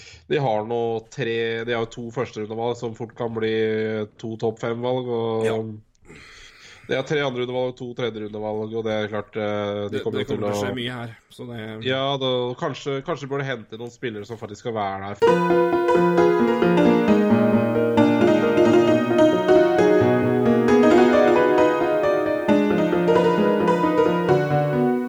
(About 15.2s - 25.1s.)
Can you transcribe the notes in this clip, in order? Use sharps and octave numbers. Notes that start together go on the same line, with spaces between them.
A#4
F3 B4
F4
F4
B4
F3
F4 G#4
A#3
A#4
F3
D4
A#3
G#3 D#4
A#2
A#2
A#4
A#2 D4
G#3 F4
D#4
A#4
F4
A#2 D#4
F4
B2 D#4
F4
D#4
F#3
F#4
F4
F#3 G#4
B2
B2
A#3
B3 G#4
D#4
B3 F4
F#4
D5
F4
B4
D#4 B4
F4
D5
D5
G#3 D4
F3
D#4
F3
A#4
F3 B4
A#4
G#3
F3
B4
D#4
A#4
F3
D3 F#4
D3
B3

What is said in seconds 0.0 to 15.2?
de har nå tre De har jo to førsterundevalg som fort kan bli to topp fem-valg. Og Ja. De er tre andrerundevalg og to tredjerundevalg, og det er klart eh, de Det, kommer det kommer til å skje mye her. Så det ja, da, kanskje, kanskje burde hente noen spillere som faktisk skal være der